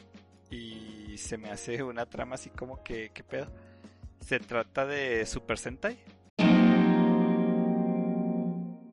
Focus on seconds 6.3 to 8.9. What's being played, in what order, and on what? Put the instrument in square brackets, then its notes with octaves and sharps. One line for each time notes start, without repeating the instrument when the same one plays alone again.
[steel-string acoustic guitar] F3 F#3 A#3 C4 D#4 G4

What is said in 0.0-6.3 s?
Y se me hace una trama así como que, qué pedo. Se trata de Super Sentai.